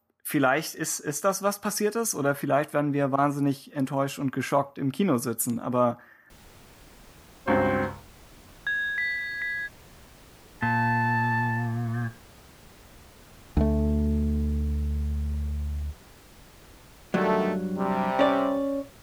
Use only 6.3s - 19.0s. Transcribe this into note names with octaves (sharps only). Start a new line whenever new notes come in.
C#2 G2 C4 F#4 C5
G#6
B6
B6
A#2 A5
D2 A3
G2 D3 D#3 F#3 A3
C3 G3
C#4 D5